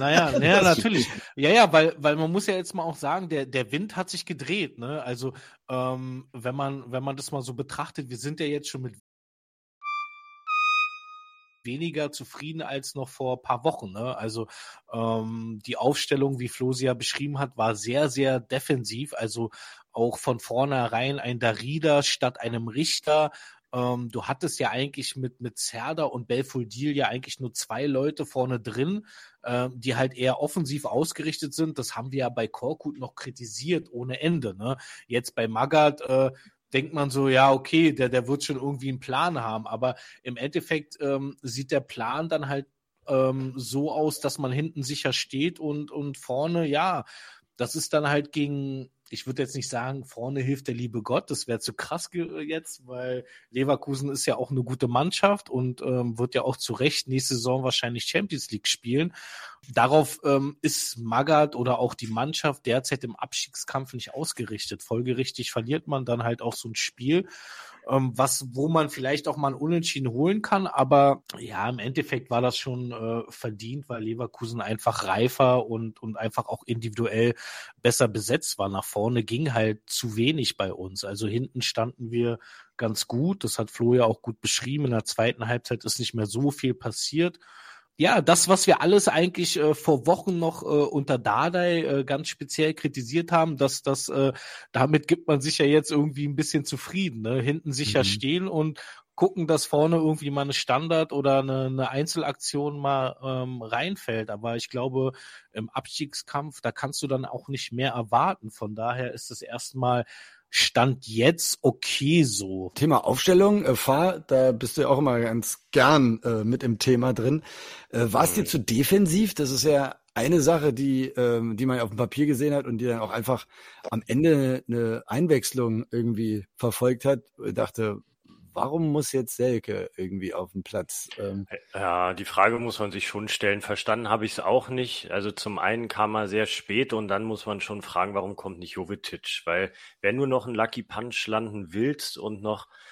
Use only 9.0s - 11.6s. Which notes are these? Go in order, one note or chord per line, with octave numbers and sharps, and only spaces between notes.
D6
D#6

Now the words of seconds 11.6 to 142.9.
weniger zufrieden als noch vor paar Wochen, ne? Also, ähm, die Aufstellung, wie Flo sie ja beschrieben hat, war sehr, sehr defensiv. Also, auch von vornherein ein Darida statt einem Richter, ähm, du hattest ja eigentlich mit, mit Cerda und Belfodil ja eigentlich nur zwei Leute vorne drin, äh, die halt eher offensiv ausgerichtet sind. Das haben wir ja bei Korkut noch kritisiert ohne Ende. Ne? Jetzt bei Magath äh, denkt man so, ja, okay, der, der wird schon irgendwie einen Plan haben. Aber im Endeffekt ähm, sieht der Plan dann halt ähm, so aus, dass man hinten sicher steht und, und vorne, ja, das ist dann halt gegen ich würde jetzt nicht sagen, vorne hilft der liebe Gott, das wäre zu krass jetzt, weil Leverkusen ist ja auch eine gute Mannschaft und ähm, wird ja auch zu Recht nächste Saison wahrscheinlich Champions League spielen. Darauf ähm, ist Magath oder auch die Mannschaft derzeit im Abstiegskampf nicht ausgerichtet. Folgerichtig verliert man dann halt auch so ein Spiel ähm, was, wo man vielleicht auch mal ein Unentschieden holen kann. Aber ja, im Endeffekt war das schon äh, verdient, weil Leverkusen einfach reifer und, und einfach auch individuell besser besetzt war. Nach vorne ging halt zu wenig bei uns. Also hinten standen wir ganz gut. Das hat Flo ja auch gut beschrieben. In der zweiten Halbzeit ist nicht mehr so viel passiert ja, das, was wir alles eigentlich äh, vor Wochen noch äh, unter Dardai äh, ganz speziell kritisiert haben, dass das, äh, damit gibt man sich ja jetzt irgendwie ein bisschen zufrieden, ne? hinten sicher mhm. stehen und gucken, dass vorne irgendwie mal eine Standard oder eine, eine Einzelaktion mal ähm, reinfällt. Aber ich glaube, im Abstiegskampf, da kannst du dann auch nicht mehr erwarten. Von daher ist es erstmal Stand jetzt okay so. Thema Aufstellung, äh, Fahr, da bist du ja auch immer ganz gern äh, mit im Thema drin. Äh, War es dir zu defensiv? Das ist ja eine Sache, die, ähm, die man auf dem Papier gesehen hat und die dann auch einfach am Ende eine Einwechslung irgendwie verfolgt hat. Ich dachte, warum muss jetzt Selke irgendwie auf dem Platz? Ähm? Ja, die Frage muss man sich schon stellen. Verstanden habe ich es auch nicht. Also zum einen kam er sehr spät und dann muss man schon fragen, warum kommt nicht Jovetic? Weil wenn du noch einen Lucky Punch landen willst und noch